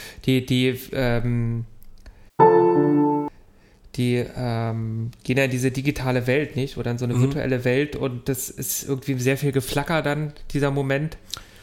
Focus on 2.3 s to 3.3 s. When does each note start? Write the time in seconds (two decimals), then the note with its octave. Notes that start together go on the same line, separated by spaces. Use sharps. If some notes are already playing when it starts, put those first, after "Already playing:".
2.39 F3 A4 A5
2.75 D3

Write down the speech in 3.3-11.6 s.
die ähm, gehen ja in diese digitale Welt, nicht? Oder in so eine Mhm. virtuelle Welt und das ist irgendwie sehr viel Geflacker dann, dieser Moment.